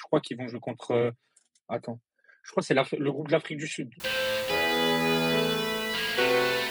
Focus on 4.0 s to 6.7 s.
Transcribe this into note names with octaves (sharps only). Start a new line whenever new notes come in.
A2 C5
E2 G#4 B4
A3
F3 A#3
C3 A3 F#4 B4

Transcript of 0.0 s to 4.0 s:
Je crois qu'ils vont jouer contre. euh, Attends. Je crois que c'est le groupe de l'Afrique du Sud.